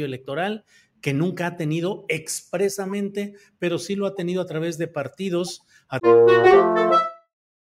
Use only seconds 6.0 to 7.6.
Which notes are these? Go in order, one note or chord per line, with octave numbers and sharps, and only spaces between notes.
A#2 F4
F#4
F#4
F3 A3 G4
A4
E5